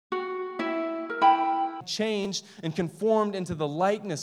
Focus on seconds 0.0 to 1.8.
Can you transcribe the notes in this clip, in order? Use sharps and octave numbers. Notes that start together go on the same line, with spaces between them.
F#4
E4 E5
A#4
E4 G5 B5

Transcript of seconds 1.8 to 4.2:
changed and conformed into the likeness